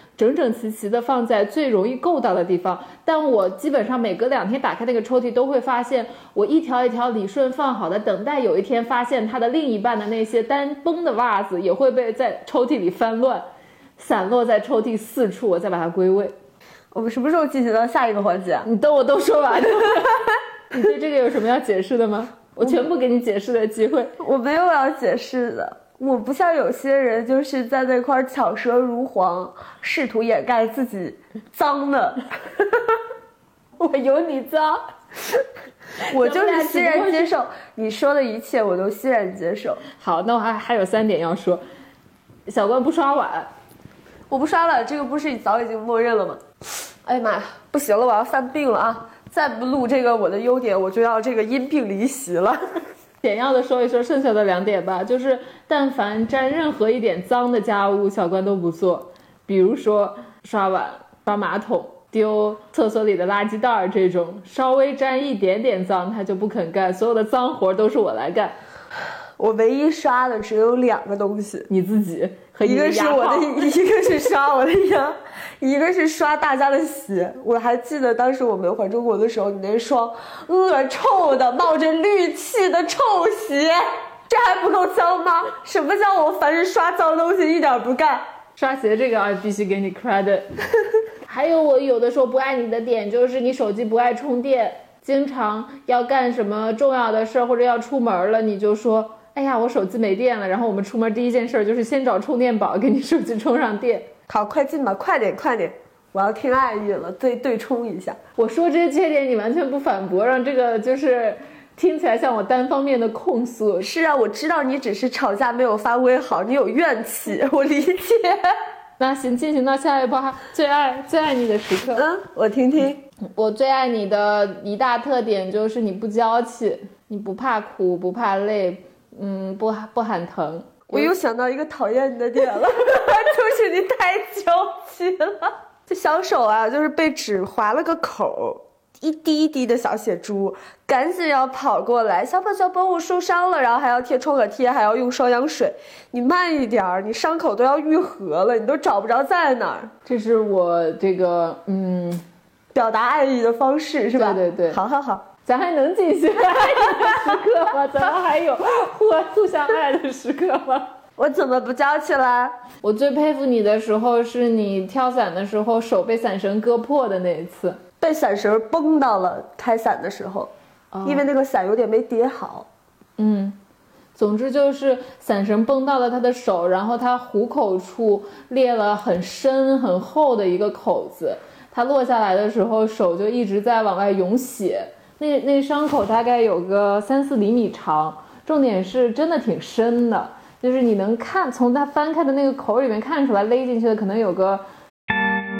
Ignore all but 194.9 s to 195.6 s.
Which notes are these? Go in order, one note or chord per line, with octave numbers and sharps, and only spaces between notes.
G3 A#3 A5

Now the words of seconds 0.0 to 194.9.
整整齐齐的放在最容易够到的地方，但我基本上每隔两天打开那个抽屉，都会发现我一条一条理顺放好的，等待有一天发现它的另一半的那些单崩的袜子也会被在抽屉里翻乱，散落在抽屉四处，我再把它归位。我们什么时候进行到下一个环节啊？你等我都说完。你对这个有什么要解释的吗？我全部给你解释的机会。我没有要解释的，我不像有些人就是在那块巧舌如簧，试图掩盖自己脏的。我有你脏，我就是欣然接受你说的一切，我都欣然接受。好，那我还还有三点要说。小关不刷碗，我不刷了，这个不是早已经默认了吗？哎呀妈呀，不行了，我要犯病了啊！再不录这个我的优点，我就要这个因病离席了。简要的说一说剩下的两点吧，就是但凡沾任何一点脏的家务，小关都不做，比如说刷碗、刷马桶、丢厕所里的垃圾袋儿这种，稍微沾一点点脏，他就不肯干，所有的脏活都是我来干。我唯一刷的只有两个东西，你自己和一个是我的，一个是刷我的牙，一个是刷大家的鞋。我还记得当时我们环中国的时候，你那双恶臭的、冒着氯气的臭鞋，这还不够脏吗？什么叫我凡是刷脏东西一点不干？刷鞋这个啊，必须给你 credit。还有我有的时候不爱你的点就是你手机不爱充电，经常要干什么重要的事儿或者要出门了，你就说。哎呀，我手机没电了，然后我们出门第一件事就是先找充电宝给你手机充上电。好，快进吧，快点，快点，我要听爱意了，对对冲一下。我说这些缺点你完全不反驳，让这个就是听起来像我单方面的控诉。是啊，我知道你只是吵架没有发挥好，你有怨气， 我理解。那行，进行到下一步哈，最爱最爱你的时刻。嗯，我听听。我最爱你的一大特点就是你不娇气，你不怕苦，不怕累。嗯，不不喊疼。我又想到一个讨厌你的点了， 就是你太娇气了。这小手啊，就是被纸划了个口，一滴一滴的小血珠，赶紧要跑过来，小宝小宝，我受伤了，然后还要贴创可贴，还要用双氧水。你慢一点儿，你伤口都要愈合了，你都找不着在哪儿。这是我这个嗯，表达爱意的方式是吧？对对对，好好好。咱还能进行爱的时刻吗？咱们还有互互相爱的时刻吗？我怎么不叫起来？我最佩服你的时候是你跳伞的时候手被伞绳割破的那一次，被伞绳崩到了开伞的时候，因为那个伞有点没叠好。嗯，总之就是伞绳崩到了他的手，然后他虎口处裂了很深很厚的一个口子，他落下来的时候手就一直在往外涌血。那那伤口大概有个三四厘米长，重点是真的挺深的，就是你能看从它翻开的那个口里面看出来，勒进去的可能有个